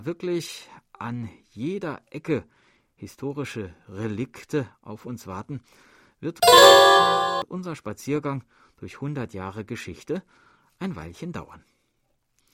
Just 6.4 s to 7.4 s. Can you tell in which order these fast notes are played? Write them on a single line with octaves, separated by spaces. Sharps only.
F5 B4 F4 C#5 G4